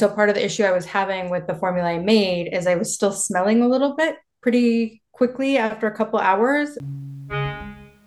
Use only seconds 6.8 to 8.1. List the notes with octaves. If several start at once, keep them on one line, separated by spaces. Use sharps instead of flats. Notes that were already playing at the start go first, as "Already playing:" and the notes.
Already playing: C#3
C#3 G#3
A3
G#3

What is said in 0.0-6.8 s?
so part of the issue I was having with the formula I made is I was still smelling a little bit pretty quickly after a couple hours.